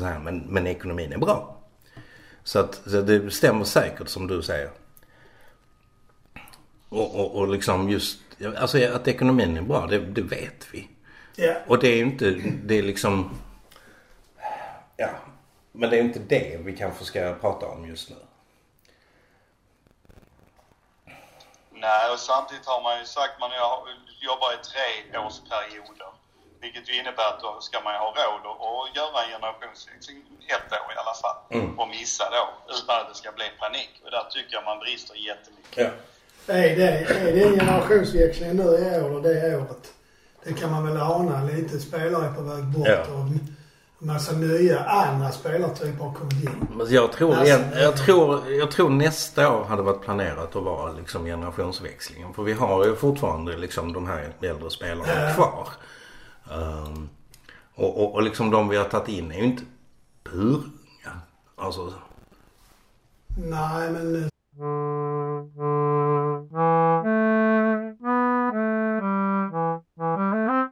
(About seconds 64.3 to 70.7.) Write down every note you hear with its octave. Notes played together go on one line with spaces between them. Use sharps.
D3
D3
E3
A3
B3
A3
G3
E3
E3
G3
A3
C4